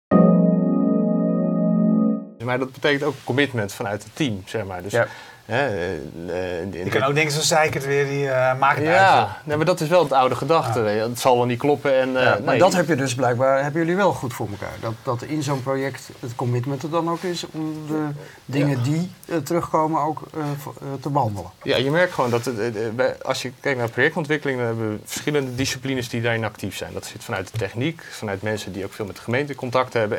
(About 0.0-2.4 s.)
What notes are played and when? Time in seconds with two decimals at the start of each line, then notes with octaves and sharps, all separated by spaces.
0.11 F3 G3 A3 B3 C#4 D#5